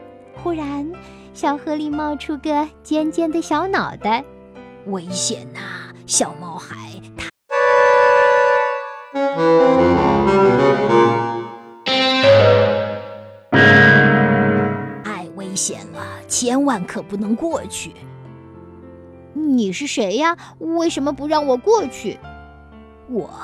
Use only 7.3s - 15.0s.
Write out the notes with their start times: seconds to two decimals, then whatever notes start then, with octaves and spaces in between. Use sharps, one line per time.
7.51 B4 C#5 D5 A5
9.14 C#4
9.35 E3
9.59 C4
9.77 F2
9.95 C#2
10.26 G3
10.43 B2
10.57 C#3
10.73 G#3
10.88 A#2
11.87 C4
12.24 G#2 C#5
12.39 B4 C5 D#5
13.52 C2 G#2 C#3 A3 A#3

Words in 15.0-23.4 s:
危险了，千万可不能过去。你是谁呀？为什么不让我过去？我